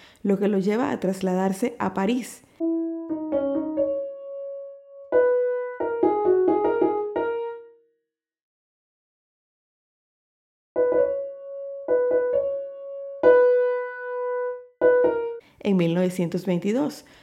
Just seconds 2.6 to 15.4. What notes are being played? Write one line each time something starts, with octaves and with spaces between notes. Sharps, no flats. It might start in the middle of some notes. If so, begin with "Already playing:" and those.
Already playing: E4
D#4
C#4
D#4
C#5
B4
A#4
G#4
F#4
G#4
A#4
G#4
A#4
B4
B4
C#5
B4
B4
C#5
B4
B4
A#4